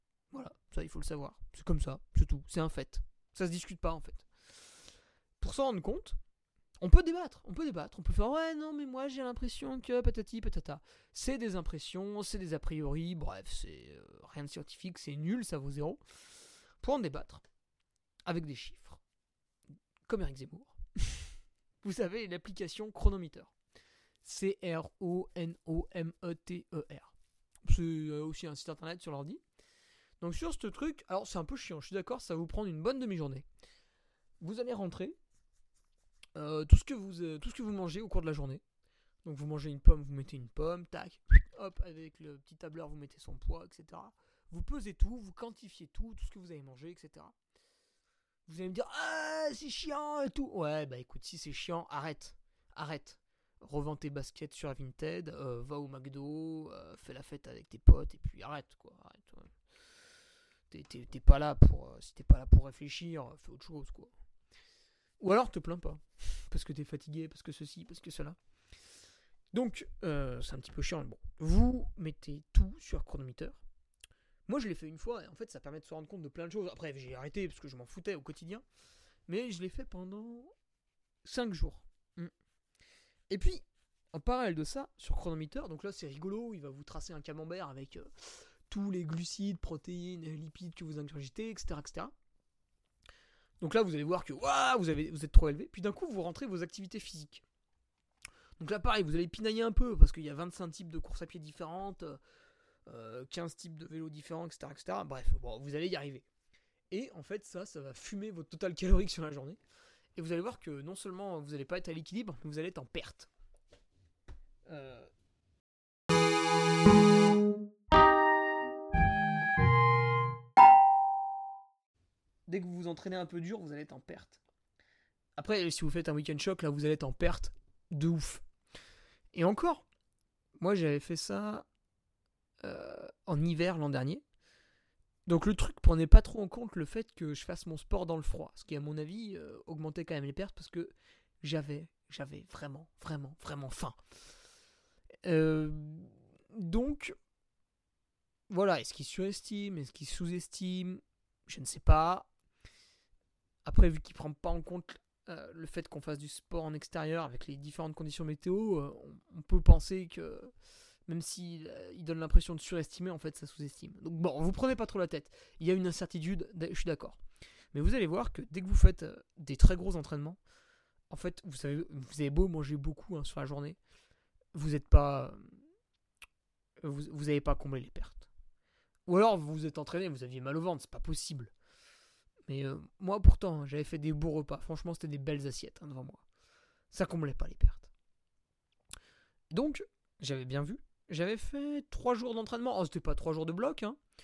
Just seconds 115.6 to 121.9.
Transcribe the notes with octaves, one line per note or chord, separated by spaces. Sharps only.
E3 G#4
G#3
C4 D#4 G4 D#5 A#5
D#3 G#3 G5 G#5
B2 D3 A#4 G#5 C6
G5 A#5 B5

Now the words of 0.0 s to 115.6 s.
Voilà, ça il faut le savoir. C'est comme ça, c'est tout, c'est un fait. Ça se discute pas en fait. Pour s'en rendre compte, on peut débattre, on peut débattre, on peut faire ouais non mais moi j'ai l'impression que patati patata. C'est des impressions, c'est des a priori, bref, c'est euh, rien de scientifique, c'est nul, ça vaut zéro. Pour en débattre, avec des chiffres, comme Eric Zemmour, vous savez l'application Chronometer. C-R-O-N-O-M-E-T-E-R. C'est euh, aussi un site internet sur l'ordi. Donc sur ce truc, alors c'est un peu chiant, je suis d'accord, ça va vous prendre une bonne demi-journée. Vous allez rentrer euh, tout, ce que vous, euh, tout ce que vous mangez au cours de la journée. Donc vous mangez une pomme, vous mettez une pomme, tac, hop, avec le petit tableur, vous mettez son poids, etc. Vous pesez tout, vous quantifiez tout, tout ce que vous avez mangé, etc. Vous allez me dire, ah, c'est chiant et tout. Ouais, bah écoute, si c'est chiant, arrête, arrête revends tes baskets sur Vinted, euh, va au McDo, euh, fais la fête avec tes potes et puis arrête quoi. Arrête, T'es pas là pour. Euh, si t'es pas là pour réfléchir, fais autre chose quoi. Ou alors te plains pas. Parce que t'es fatigué, parce que ceci, parce que cela. Donc, c'est un petit peu chiant. Bon, vous mettez tout sur Chronometer. Moi, je l'ai fait une fois et en fait, ça permet de se rendre compte de plein de choses. Après, j'ai arrêté parce que je m'en foutais au quotidien. Mais je l'ai fait pendant 5 jours. Et puis, en parallèle de ça, sur Chronometer, donc là c'est rigolo, il va vous tracer un camembert avec euh, tous les glucides, protéines, lipides que vous ingurgitez, etc., etc. Donc là vous allez voir que vous, avez, vous êtes trop élevé, puis d'un coup vous rentrez vos activités physiques. Donc là pareil, vous allez pinailler un peu, parce qu'il y a 25 types de courses à pied différentes, 15 euh, types de vélos différents, etc., etc. Bref, bon, vous allez y arriver. Et en fait ça, ça va fumer votre total calorique sur la journée. Et vous allez voir que non seulement vous n'allez pas être à l'équilibre, mais vous allez être en perte. Euh,